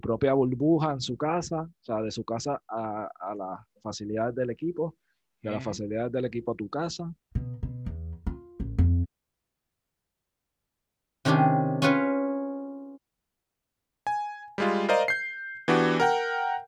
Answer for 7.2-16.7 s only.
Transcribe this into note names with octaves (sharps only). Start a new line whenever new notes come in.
B2
B2
E2
F4
A1
F2
C3 D#3 C#4 D4 G4 G#4
C#4 F4 G#4 B4 C#5
G#5
G3 G#3 F4
A#4 C5 D5 D#5 F5 A#5
G6 C7
E3 B3 D4 F#4 G4
A#4 F#5 G5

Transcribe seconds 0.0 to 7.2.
propia burbuja en su casa, o sea, de su casa a, a las facilidades del equipo, de las facilidades del equipo a tu casa